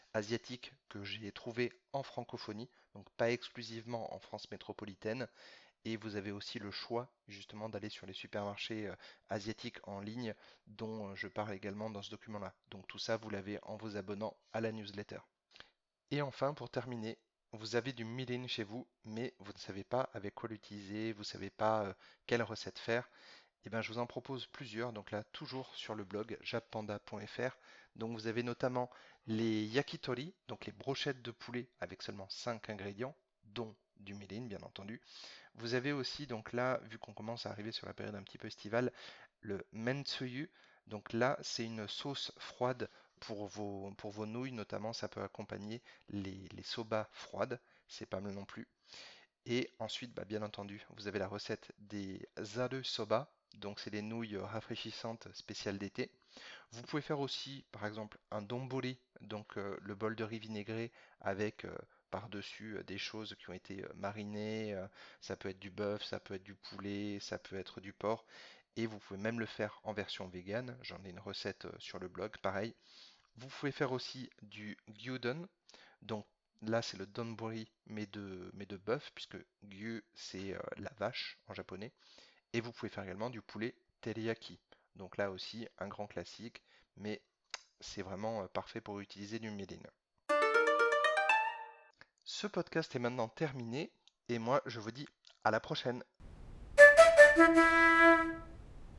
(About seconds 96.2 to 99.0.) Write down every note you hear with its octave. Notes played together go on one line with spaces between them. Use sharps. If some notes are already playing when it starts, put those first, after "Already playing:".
D5
E5
D5
E4
E4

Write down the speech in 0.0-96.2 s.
asiatiques que j'ai trouvés en francophonie, donc pas exclusivement en France métropolitaine, et vous avez aussi le choix justement d'aller sur les supermarchés euh, asiatiques en ligne dont euh, je parle également dans ce document-là. Donc tout ça, vous l'avez en vous abonnant à la newsletter. Et enfin, pour terminer, vous avez du milling chez vous, mais vous ne savez pas avec quoi l'utiliser, vous ne savez pas euh, quelle recette faire. Eh bien, je vous en propose plusieurs, donc là, toujours sur le blog jappanda.fr. Donc, vous avez notamment les yakitori, donc les brochettes de poulet avec seulement 5 ingrédients, dont du Méline, bien entendu. Vous avez aussi, donc là, vu qu'on commence à arriver sur la période un petit peu estivale, le mentsuyu. Donc là, c'est une sauce froide pour vos, pour vos nouilles, notamment, ça peut accompagner les, les soba froides, c'est pas mal non plus. Et ensuite, bah, bien entendu, vous avez la recette des zaru soba, donc c'est des nouilles rafraîchissantes spéciales d'été. Vous pouvez faire aussi, par exemple, un donbori, donc euh, le bol de riz vinaigré avec euh, par-dessus euh, des choses qui ont été euh, marinées. Euh, ça peut être du bœuf, ça peut être du poulet, ça peut être du porc. Et vous pouvez même le faire en version vegan. J'en ai une recette sur le blog, pareil. Vous pouvez faire aussi du gyudon. Donc là, c'est le donburi, mais de, mais de bœuf, puisque gyu, c'est la vache en japonais. Et vous pouvez faire également du poulet teriyaki. Donc là aussi, un grand classique, mais c'est vraiment parfait pour utiliser du méline. Ce podcast est maintenant terminé et moi je vous dis à la prochaine.